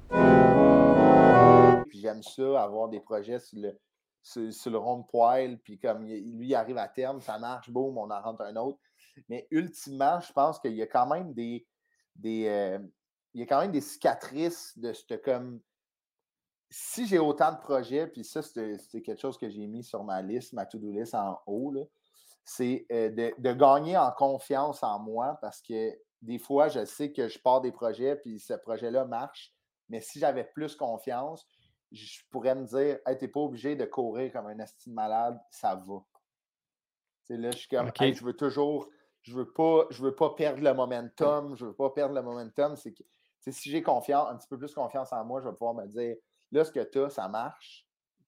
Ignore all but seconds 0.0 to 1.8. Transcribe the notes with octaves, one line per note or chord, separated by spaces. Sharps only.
D2 C3 F3 G#3 C4 B4
E2 C#3 E3 G#3 C#4
G#2 D#3 F#3 A3 C4
E2 B2 G3 F#4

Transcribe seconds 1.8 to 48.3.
puis j'aime ça, avoir des projets sur le, sur, le rond de poil, puis comme lui, il arrive à terme, ça marche, boum, on en rentre un autre. Mais ultimement, je pense qu'il y a quand même des. des euh, il y a quand même des cicatrices de ce comme. Si j'ai autant de projets, puis ça, c'est quelque chose que j'ai mis sur ma liste, ma to-do list en haut, c'est euh, de, de gagner en confiance en moi parce que des fois, je sais que je pars des projets, puis ce projet-là marche, mais si j'avais plus confiance, je pourrais me dire Hey, t'es pas obligé de courir comme un estime malade, ça va. Tu sais, là, je suis comme Ok. Hey, je veux toujours, je veux pas, je veux pas perdre le momentum, je veux pas perdre le momentum. C'est que si j'ai confiance, un petit peu plus confiance en moi, je vais pouvoir me dire là, ce que tu as, ça marche,